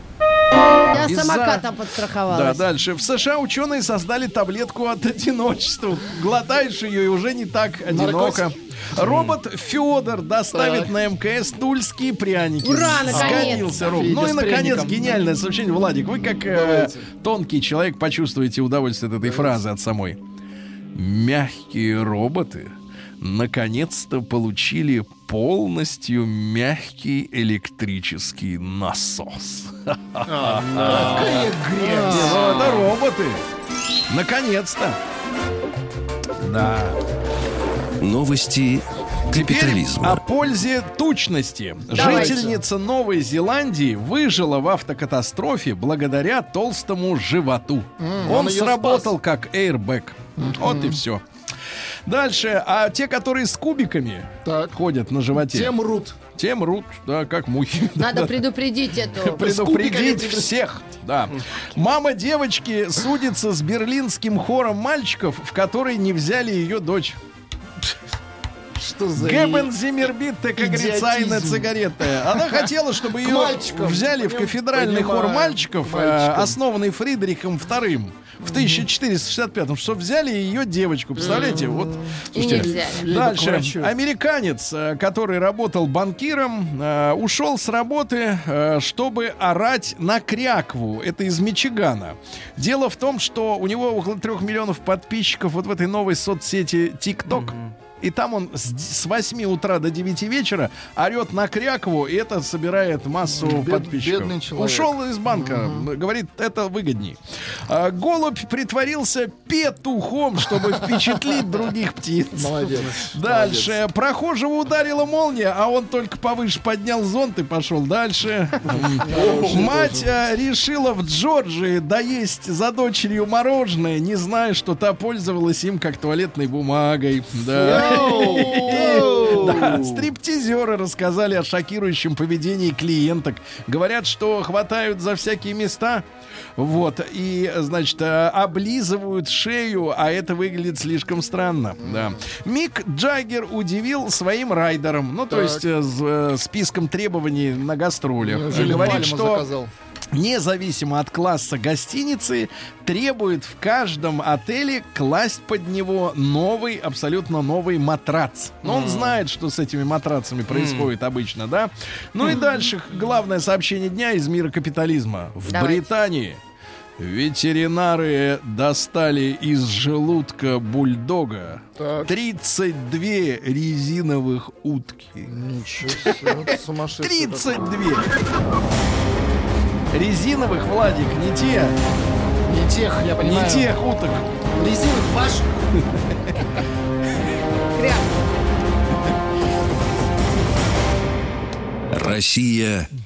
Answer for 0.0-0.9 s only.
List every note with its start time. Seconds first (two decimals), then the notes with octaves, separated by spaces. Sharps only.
0.21 D#5
0.52 C4 D4 F4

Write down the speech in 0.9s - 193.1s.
Я Из-за- самокатом Да, подстраховалась. дальше. В США ученые создали таблетку от одиночества. Глотаешь ее и уже не так одиноко. Робот Федор доставит Так. на МКС тульские пряники. Ура, наконец! Робот. Ну и, наконец, гениальное сообщение. Владик, вы как э, тонкий человек почувствуете удовольствие от этой фразы от самой. Мягкие роботы наконец-то получили полностью мягкий электрический насос. Какая грязь. Ну это роботы. Наконец-то. Да. Новости Теперь о капитализма. пользе тучности. Давайте. Жительница Новой Зеландии выжила в автокатастрофе благодаря толстому животу. Он он её сработал как airbag. Вот и все. Дальше. А те, которые с кубиками Так. ходят на животе, Те мрут. те мрут, да, как мухи. Надо предупредить эту. Предупредить всех. Да. Мама девочки судится с берлинским хором мальчиков, в который не взяли ее дочь. Что за... Гебен Зиммербитте, как говорится, Айна идиотизм. Цигаретта. Она хотела, чтобы ее мальчикам. взяли в кафедральный хор мальчиков, э, Мальчикам. основанный Фридрихом II в 1465-м, чтобы взяли ее девочку. Представляете? Вот. И не слушайте, Дальше. Американец, э, который работал банкиром, э, ушел с работы, э, чтобы орать на крякву. Это из Мичигана. Дело в том, что у него около трех миллионов подписчиков вот в этой новой соцсети TikTok. И там он с, с 8 утра до 9 вечера орет на крякву, и это собирает массу Бед- подписчиков. Ушел из банка, говорит, это выгодней. А, голубь притворился петухом, чтобы впечатлить других птиц. Молодец. Дальше. Прохожего ударила молния, а он только повыше поднял зонт и пошел дальше. Мать э, решила в Джорджии доесть за дочерью мороженое, не зная, что та пользовалась им как туалетной бумагой. Да. Да, Стриптизеры рассказали о шокирующем поведении клиенток. Говорят, что хватают за всякие места. Вот, и, значит, э, облизывают шею, а это выглядит слишком странно. Да. Мик Джаггер удивил своим райдером, ну, то Так. есть э, с э, списком требований на гастролях. Неужели Говорит, что заказал? Независимо от класса гостиницы, требует в каждом отеле класть под него новый, абсолютно новый матрац. Но он знает, что с этими матрацами происходит обычно, да? Ну и дальше главное сообщение дня из мира капитализма. В Давайте. Британии ветеринары достали из желудка бульдога Так. 32 резиновых утки. Ничего себе, это сумасшествие. 32! Резиновых, Владик, не те. Не тех, я понимаю. не тех уток. Резиновых. Кряк. Россия